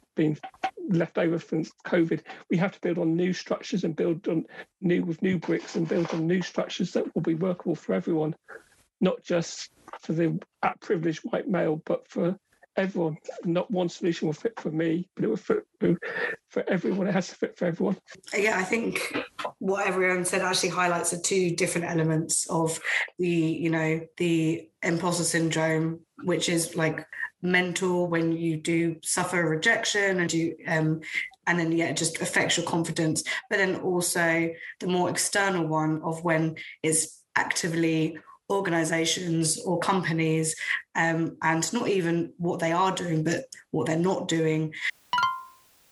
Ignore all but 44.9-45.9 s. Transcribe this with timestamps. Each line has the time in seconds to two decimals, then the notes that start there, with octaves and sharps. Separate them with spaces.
45.13 B5
45.18 F6
45.23 C6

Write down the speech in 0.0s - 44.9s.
been left over from COVID. We have to build on new structures and build on new with new bricks and build on new structures that will be workable for everyone, not just for the privileged white male, but for everyone. Not one solution will fit for me, but it will fit for everyone. It has to fit for everyone. Yeah, I think what everyone said actually highlights the two different elements of the, you know, the imposter syndrome, which is like mental when you do suffer rejection and you um and then yeah it just affects your confidence but then also the more external one of when it's actively organizations or companies um, and not even what they are doing but what they're not doing